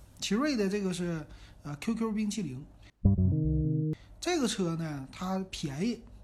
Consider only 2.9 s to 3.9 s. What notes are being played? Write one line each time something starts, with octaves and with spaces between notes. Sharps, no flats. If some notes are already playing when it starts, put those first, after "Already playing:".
C2 G2 G3
F#2 F#3
C3
D#3
C2
C3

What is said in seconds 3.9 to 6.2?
这个车呢它便宜